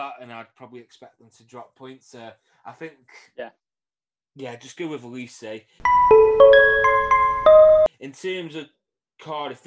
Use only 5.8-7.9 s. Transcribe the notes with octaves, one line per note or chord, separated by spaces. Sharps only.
B5
A4
C#5
G#6
C6
C6
D#5